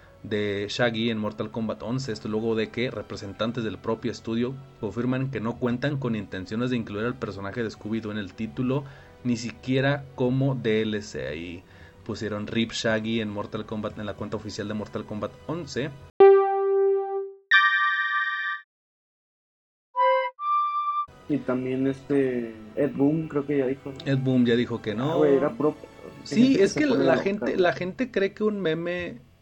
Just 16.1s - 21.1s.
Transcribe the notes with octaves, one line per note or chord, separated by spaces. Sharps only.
G4
D6 G6 A6 A#6
C5 B5
D6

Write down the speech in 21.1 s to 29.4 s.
Y también este Ed Boon, creo que ya dijo. ¿no? Ed Boom ya dijo que Ah, no. güey, era pro. Sí, es que la loca, gente, la gente cree que un meme